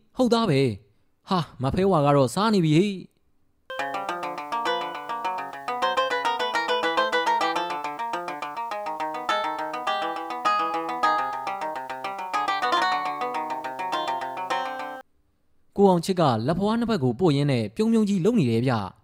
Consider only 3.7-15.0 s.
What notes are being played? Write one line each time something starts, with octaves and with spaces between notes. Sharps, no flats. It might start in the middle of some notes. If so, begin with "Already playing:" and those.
Already playing: C5
C#3
G3
F3
D3
D3
A#3
F3 B4
D3
D3
A#3
F#3
C#3
C#3
B3
F#3 C5
C#3 C5
C#3 B4
B3 A#4
A3 B4
E3 A#4
A3 B4
E3 B4
A3 C5
E3 B4
A3 A#4
E3 G4
F3 A4
D3
D3
A#3
F3
D3
D3
A#3
G#3
D#3
D#3
B3
G#3 A4
D#3
D#3
B3
G#3 G4
E3
E3
B3
G#3 G#4
E3
E3
B3
D#3 G#4
C3
C3
G3
D#3
C3
C3
G3
F#3
D3 G#4
D3 G4
B3 F#4
F4
F#3 F#4
D3
D3
B3
D#3
C3
C3
F#3
D#3 F4
C3
C3
F#3
F#3 C4
D3
D3